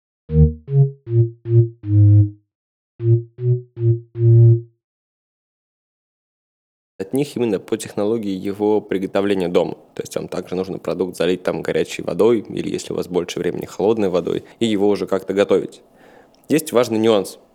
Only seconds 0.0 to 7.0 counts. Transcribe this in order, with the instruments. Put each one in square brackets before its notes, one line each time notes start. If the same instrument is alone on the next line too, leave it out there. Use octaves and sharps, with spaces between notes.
[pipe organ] D#2 D#3
C#3
A#2
A#2
G#2
A#2
B2
A#2
A#2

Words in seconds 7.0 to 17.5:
от них именно по технологии его приготовления дома. То есть вам также нужно продукт залить там горячей водой, или если у вас больше времени холодной водой, и его уже как-то готовить. Есть важный нюанс.